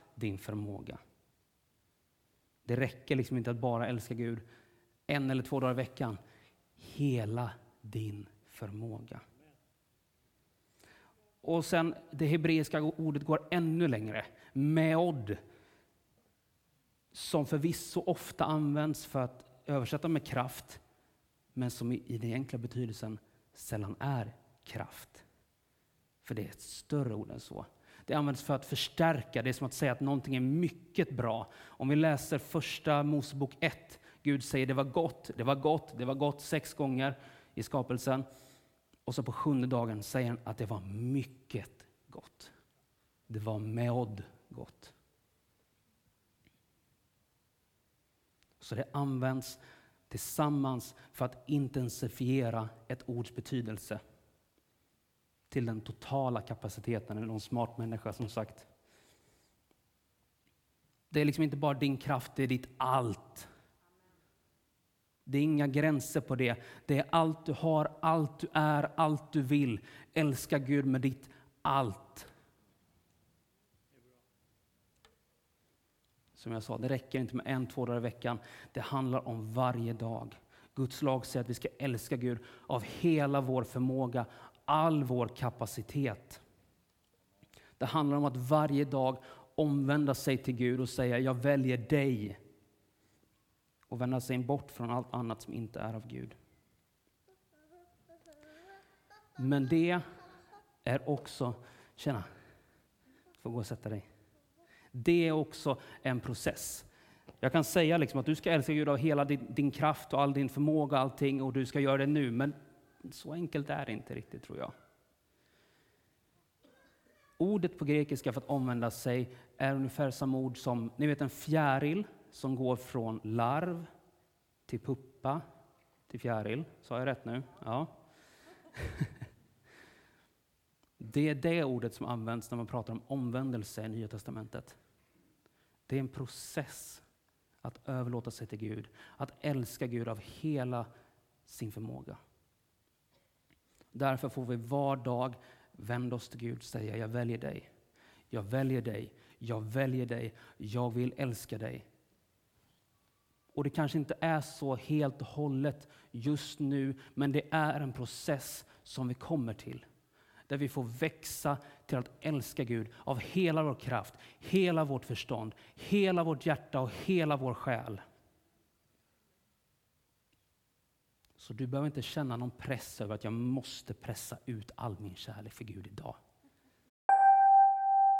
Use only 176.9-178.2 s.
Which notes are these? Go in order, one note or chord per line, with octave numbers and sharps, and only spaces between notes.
G5